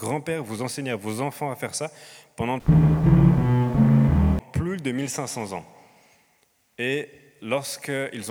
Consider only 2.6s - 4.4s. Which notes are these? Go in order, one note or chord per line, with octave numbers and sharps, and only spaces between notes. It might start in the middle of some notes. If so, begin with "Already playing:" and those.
D2 D#3 D4
A#1 C#3 E3 F3
B2
C#3 A3
D#2 G3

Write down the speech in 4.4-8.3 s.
plus de 1500 ans. Et lorsqu'ils